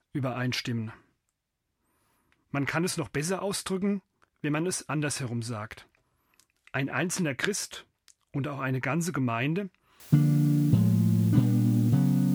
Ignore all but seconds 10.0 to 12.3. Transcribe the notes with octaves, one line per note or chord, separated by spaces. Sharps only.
D3 F3 A#3 D4
A2 F3 G#3
A#2 G3 B3 D4
C#3 F#3 B3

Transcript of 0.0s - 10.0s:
übereinstimmen. Man kann es noch besser ausdrücken, wenn man es andersherum sagt. Ein einzelner Christ und auch eine ganze Gemeinde